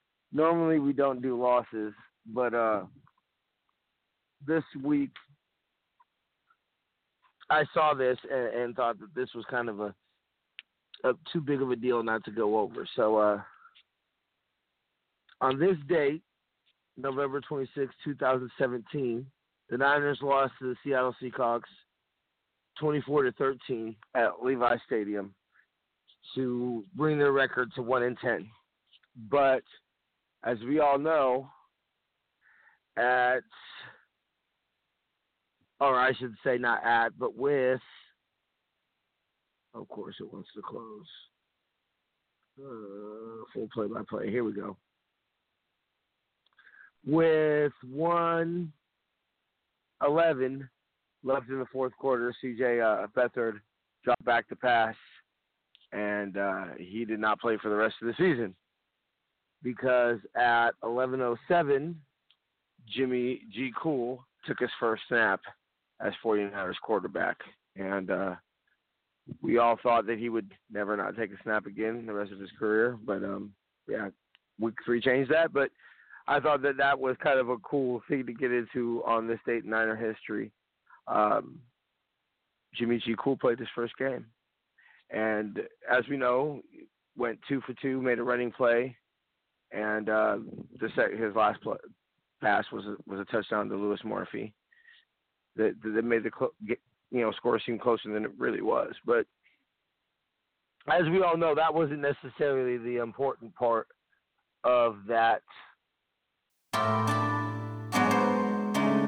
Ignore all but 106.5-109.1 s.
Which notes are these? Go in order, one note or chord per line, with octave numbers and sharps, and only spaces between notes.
A2 E4 F4 G4 A#4
D4 A5 B5
F#3 G#3 B3 D4 F#4
C5
C#3 G#3 A3 D4 D#4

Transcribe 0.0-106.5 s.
Normally we don't do losses, but uh this week I saw this and, and thought that this was kind of a, a too big of a deal not to go over. So uh on this date, November 26, 2017, the Niners lost to the Seattle Seahawks 24 to 13 at Levi Stadium to bring their record to 1 in 10. But as we all know, at or I should say not at, but with of course it wants to close. Uh, full play by play. Here we go. With one eleven left in the fourth quarter, CJ uh, Beathard dropped back to pass, and uh, he did not play for the rest of the season because at 11:07, Jimmy G. Cool took his first snap as 49ers quarterback, and uh, we all thought that he would never not take a snap again the rest of his career. But um, yeah, week three changed that. But I thought that that was kind of a cool thing to get into on this date in Niner history um, Jimmy G. Cool played his first game, and as we know, went two for two, made a running play, and uh, the sec- his last play, pass was a, was a touchdown to Louis Murphy. That that made the cl- get, you know score seem closer than it really was, but as we all know, that wasn't necessarily the important part of that